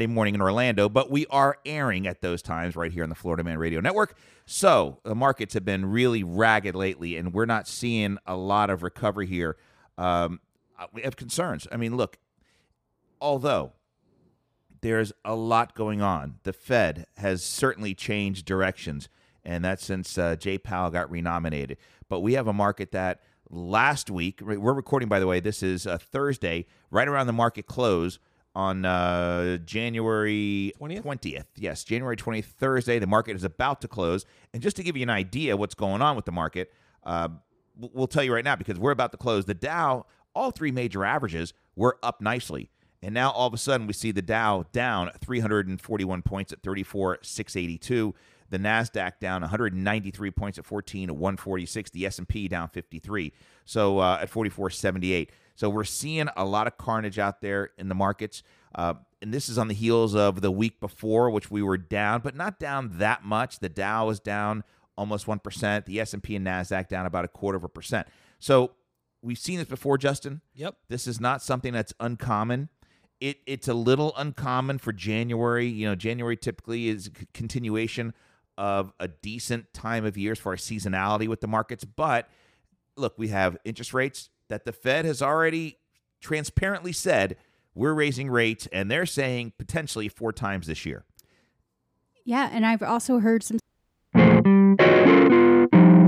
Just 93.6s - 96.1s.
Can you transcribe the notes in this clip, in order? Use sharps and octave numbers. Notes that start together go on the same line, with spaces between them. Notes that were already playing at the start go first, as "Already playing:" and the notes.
E2 A#2 F3 A3 G#4 C5
G3
F4 F#4 G#4 B4 C#5 D#5
C#4 F4 A4 A#4
B3 F4
F3 G3 D#4